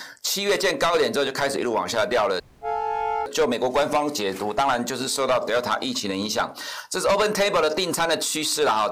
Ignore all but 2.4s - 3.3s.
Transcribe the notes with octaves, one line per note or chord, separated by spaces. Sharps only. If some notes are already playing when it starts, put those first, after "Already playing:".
A4 F5 G#5